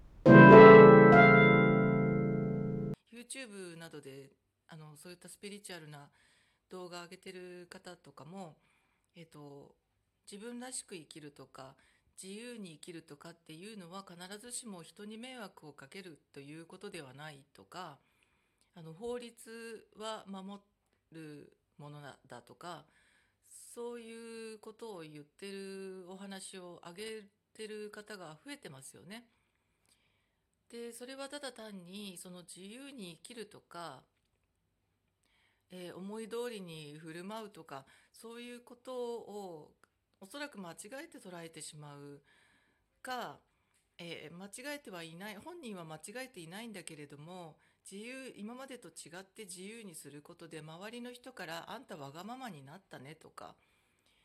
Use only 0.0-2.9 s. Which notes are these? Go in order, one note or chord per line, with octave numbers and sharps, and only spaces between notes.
C#3 E3 G3 A#3 E4 C5
G4 A4 E5
F5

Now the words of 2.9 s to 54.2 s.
YouTube などで あのそういったスピリチュアルな動画上げてる方とかも、えっと自分らしく生きるとか自由に生きるとかっていうのは必ずしも人に迷惑をかけるということではないとかあの法律は守るものだとかそういうことを言ってるお話をあげてる方が増えてますよね。でそれはただ単にその自由に生きるとか、えー思い通りに振る舞うとかそういうことをおそらく間違えて捉えてしまうか、えー間違えてはいない本人は間違えていないんだけれども自由今までと違って自由にすることで周りの人から「あんたわがままになったね」とか